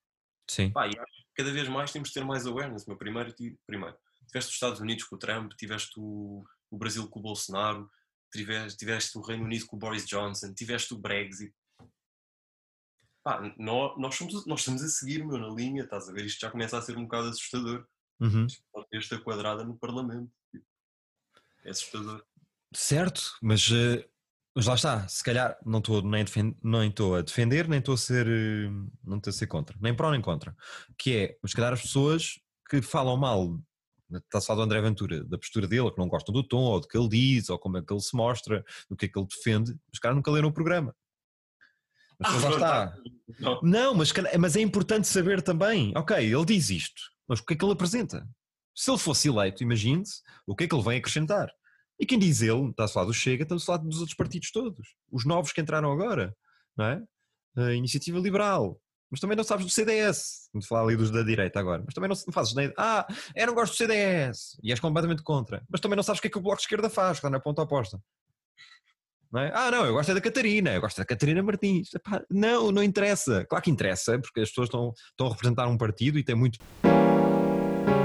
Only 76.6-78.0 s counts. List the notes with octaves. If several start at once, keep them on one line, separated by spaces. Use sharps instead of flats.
E3 G3 A#3 C#4
C#3 G3 C#4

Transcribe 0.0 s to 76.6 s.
Sim. Pá, e cada vez mais temos de ter mais awareness. Meu primeiro, primeiro. Tiveste os Estados Unidos com o Trump, tiveste o, o Brasil com o Bolsonaro, tiveste, tiveste o Reino Unido com o Boris Johnson, tiveste o Brexit. Pá, nós, nós, somos, nós estamos a seguir, meu, na linha, estás a ver? Isto já começa a ser um bocado assustador. Uhum. Esta quadrada no Parlamento. É assustador. Certo, mas, eh, mas lá está, se calhar não estou nem, nem estou a defender, nem estou a ser eh, não estou a ser contra, nem pró nem contra. Que é, mas se calhar as pessoas que falam mal, está-se a falar do André Ventura, da postura dele, que não gostam do tom, ou do que ele diz, ou como é que ele se mostra, do que é que ele defende, mas calhar nunca leram o programa. Mas depois lá está. Não, Não, mas, mas é importante saber também, ok, ele diz isto, mas o que é que ele apresenta? Se ele fosse eleito, imagine-se, o que é que ele vem acrescentar? E quem diz ele, está-se falar do Chega, está-se falar dos outros partidos todos, os novos que entraram agora, não é? A Iniciativa Liberal, mas também não sabes do CDS, vamos falar ali dos da direita agora, mas também não, fazes nem, ah, eu não gosto do CDS, e és completamente contra, mas também não sabes o que é que o Bloco de Esquerda faz, está na ponta oposta. Não é? Ah, não, eu gosto é da Catarina, eu gosto da Catarina Martins. Epá, não, não interessa. Claro que interessa, porque as pessoas estão, estão a representar um partido e tem muito